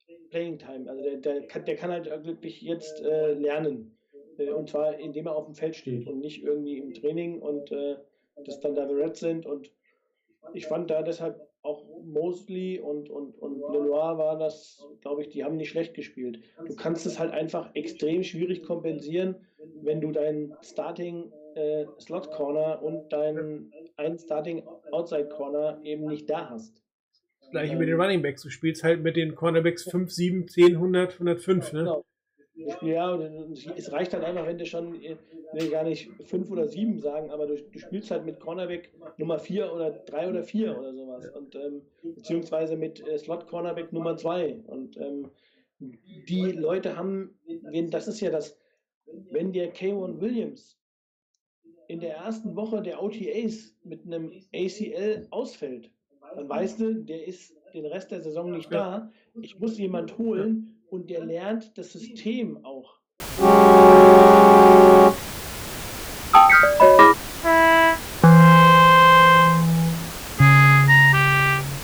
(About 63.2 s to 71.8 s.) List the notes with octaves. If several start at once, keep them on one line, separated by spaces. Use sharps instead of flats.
F#3 G#3 C#4 F#4 G4
G5 A5 D#6 E6
D#6 F6 G6 B6 C#7
D5
F#4 C#5 D#5 B5
E4 G#4 B5 D6 F6 A#6
E4
E3 C5
C#3 G#4
A#5
G4